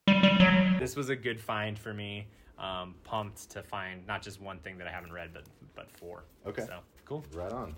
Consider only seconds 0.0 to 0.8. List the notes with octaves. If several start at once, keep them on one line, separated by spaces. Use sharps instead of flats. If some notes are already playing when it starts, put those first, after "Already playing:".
G3
G3
F#3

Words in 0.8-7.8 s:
this was a good find for me. Um, pumped to find not just one thing that I haven't read, but but four. Okay. So cool. Right on.